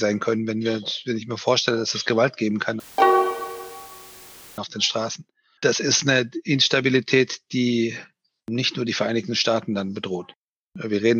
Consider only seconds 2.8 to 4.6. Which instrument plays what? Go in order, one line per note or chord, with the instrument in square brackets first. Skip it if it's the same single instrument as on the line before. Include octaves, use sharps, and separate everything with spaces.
[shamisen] F#4 A#4 G5